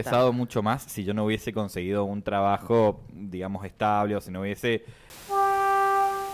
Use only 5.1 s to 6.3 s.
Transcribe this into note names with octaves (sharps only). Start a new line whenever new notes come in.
G4